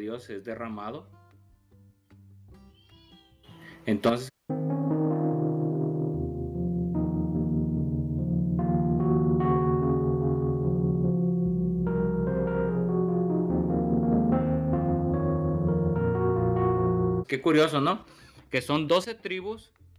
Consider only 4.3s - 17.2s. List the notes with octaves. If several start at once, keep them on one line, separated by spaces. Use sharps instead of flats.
D#3 C4
C#4
D#3 D#4
F4
C3
C3
D#2
F3
D#2 D#4
D#2
C#3
F3
D#2 F4
D#2 F#4
C#3 F#4
C#3
C#3
F3
F3
C2
C2 A#4
C3 C5
A#4
F3 G#4
F#4
F3 F4
D#4
D#2 C4
A#3
D#2
A#3
G#3
D#3 C4
F2 F4
D#3 C#5
F2
A#4
A#2 A#4
F#4
A#1 F4
F#4
F3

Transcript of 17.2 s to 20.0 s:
qué curioso, ¿no? Que son 12 tribus,